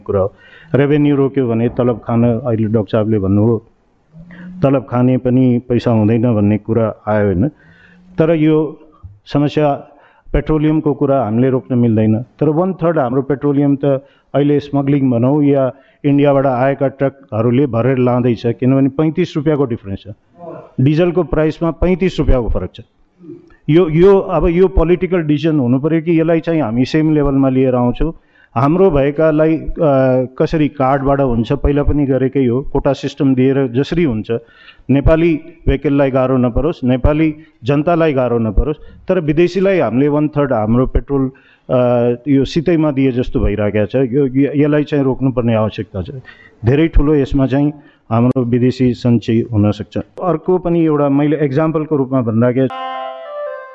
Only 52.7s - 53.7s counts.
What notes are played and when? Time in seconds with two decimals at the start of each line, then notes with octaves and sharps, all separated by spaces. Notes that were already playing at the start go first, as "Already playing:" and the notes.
Already playing: C4 F5
52.94 E5
53.25 D5
53.47 C5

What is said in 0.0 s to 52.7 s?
कुरा हो। रेभेन्यू रोक्यो तलब खान अहिले डक्टर साहबले भन्नुभयो तलब खाने पनि पैसा हुँदैन भन्ने कुरा आयो होइन। तर यो समस्या पेट्रोलियमको कुरा हामीले रोक्न मिल्दैन। तर वान थर्ड हाम्रो पेट्रोलियम त अहिले स्मग्लिङ भनौँ या इन्डियाबाट आएका ट्रकहरूले भरेर लाँदैछ किनभने पैँतिस रुपियाँको डिफ्रेन्स छ। डिजलको प्राइसमा पैँतिस रुपियाँको फरक छ। यो यो अब यो पोलिटिकल डिसिजन पऱ्यो कि यसलाई चाहिँ हामी सेम लेभलमा लिएर आउँछौँ। हाम्रो भएकालाई कसरी कार्डबाट हुन्छ पहिला पनि गरेकै हो। कोटा सिस्टम दिएर जसरी हुन्छ नेपाली भेहिकललाई गाह्रो नपरोस् नेपाली जनतालाई गाह्रो नपरोस्। तर विदेशीलाई हामीले वान थर्ड हाम्रो पेट्रोल यो सितैमा दिए जस्तो भइरहेको छ। यो यसलाई चाहिँ रोक्नुपर्ने आवश्यकता छ। धेरै ठुलो यसमा चाहिँ हाम्रो विदेशी सञ्चय हुनसक्छ अर्को पनि एउटा मैले एक्जाम्पलको रूपमा भनिराखेको